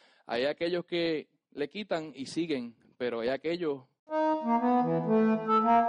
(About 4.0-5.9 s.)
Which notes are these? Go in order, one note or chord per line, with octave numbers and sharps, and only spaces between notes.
D#4
A#3
B3
E3
A3
A4
A#3